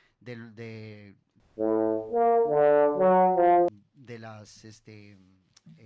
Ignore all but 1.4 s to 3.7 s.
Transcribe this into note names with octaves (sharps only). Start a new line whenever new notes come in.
A2
A#3
D3
F#3
F3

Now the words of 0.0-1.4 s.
de,